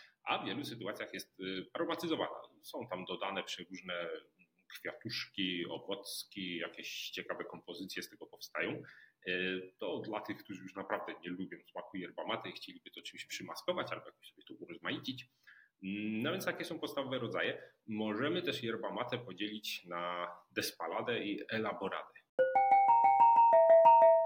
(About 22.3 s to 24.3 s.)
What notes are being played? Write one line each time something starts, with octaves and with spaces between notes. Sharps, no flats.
C5
G5
G5
A#5
G5
A#5
A#5
E5
E5
A#5
E5